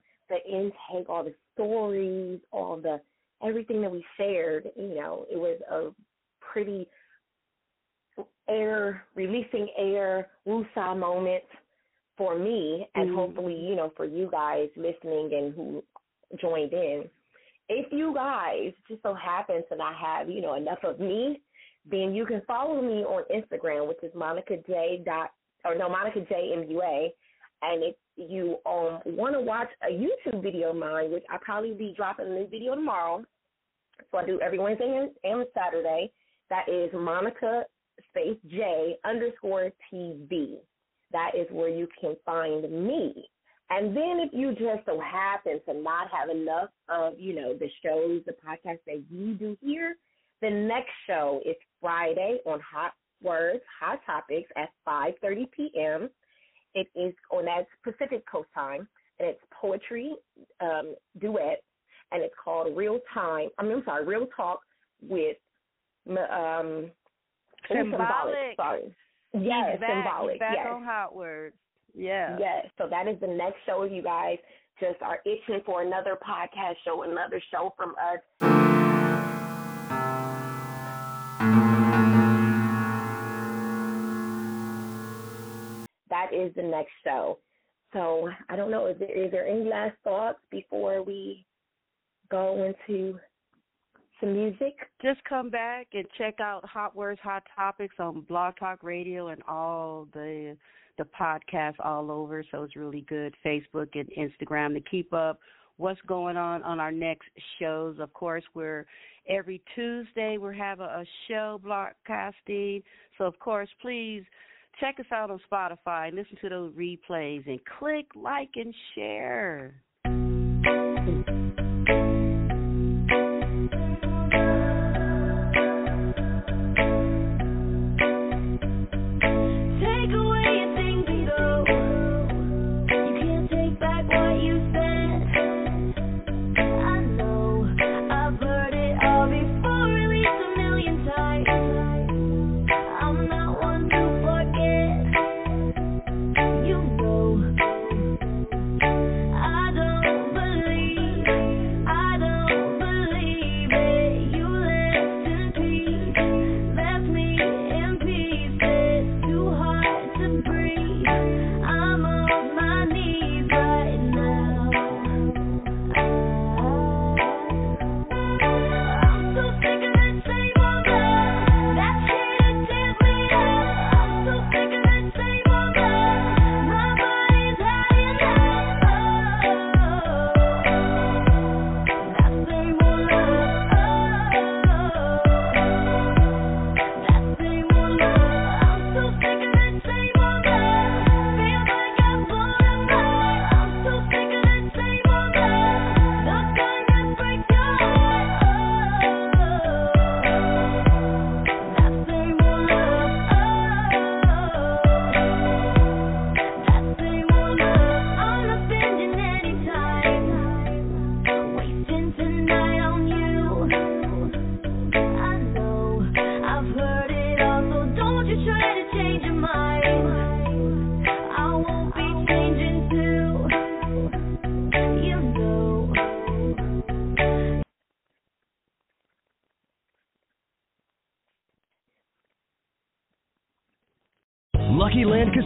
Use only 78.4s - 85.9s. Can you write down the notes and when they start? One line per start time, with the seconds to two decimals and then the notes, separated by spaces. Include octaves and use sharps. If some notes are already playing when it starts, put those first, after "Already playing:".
Already playing: D3 E3 F3 A3 A#3 C4
79.90 C3
81.40 A2
81.53 A#2
81.73 A#2
81.83 A#2
81.93 A2
82.13 A#2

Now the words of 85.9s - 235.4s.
that is the next show. So I don't know. Is there is there any last thoughts before we go into some music? Just come back and check out Hot Words, Hot Topics on Blog Talk Radio and all the the podcasts all over. So it's really good. Facebook and Instagram to keep up what's going on on our next shows. Of course, we're every Tuesday we're having a show broadcasting. So of course, please check us out on Spotify and listen to those replays and click like and share.